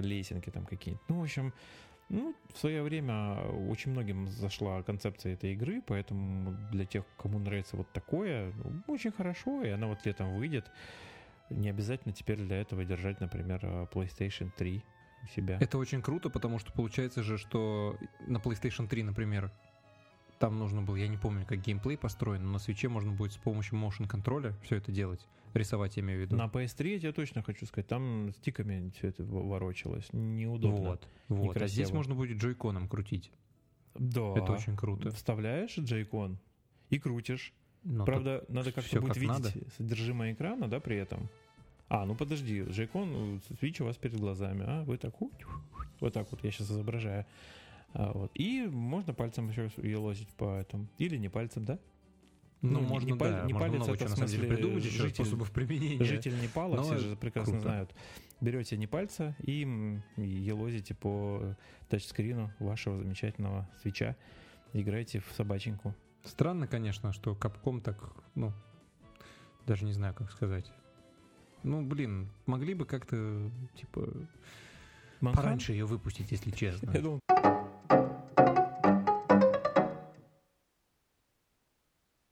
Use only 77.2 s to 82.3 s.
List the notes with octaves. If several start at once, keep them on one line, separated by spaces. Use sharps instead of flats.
F#4
G4
G2 E3 G3 G#4
D2 C3 D#3 F#3 G4
D2 C3 D#3 F#3 F#4
F4
F#4
G2 E3 G3 G4
G#4
G2 E3 G3 B4
C5
C#5
D5
D#2 D#3 F#3 C#5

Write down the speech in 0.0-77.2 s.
лесенки там какие-нибудь. Ну, в общем, ну, в свое время очень многим зашла концепция этой игры, поэтому для тех, кому нравится вот такое, ну, очень хорошо, и она вот летом выйдет. Не обязательно теперь для этого держать, например, э, PlayStation 3 у себя. Это очень круто, потому что получается же, что на PlayStation 3, например, там нужно было, я не помню, как геймплей построен, но на свече можно будет с помощью motion контроля все это делать. Рисовать, я имею в виду. На PS3 я точно хочу сказать, там стиками все это ворочалось. Неудобно. Вот, вот. А здесь можно будет джойконом крутить. Да. Это очень круто. Вставляешь джойкон и крутишь. Но Правда, надо как-то будет как видеть надо. содержимое экрана, да, при этом. А, ну подожди, джойкон, свич у вас перед глазами, а вы так, ух, вот так вот, я сейчас изображаю. А, вот. И можно пальцем еще елозить по этому. Или не пальцем, да? Ну, Ну, можно, не да, не можно палец, много это чего, в самом деле смысле придумать еще житель- способов применения. Житель Непала, Но все же прекрасно круто. знают. Берете не пальца и елозите по тачскрину вашего замечательного свеча. Играете в собаченьку. Странно, конечно, что Капком так, ну, даже не знаю, как сказать. Ну, блин, могли бы как-то, типа, Манхан? пораньше ее выпустить, если честно. Я думал,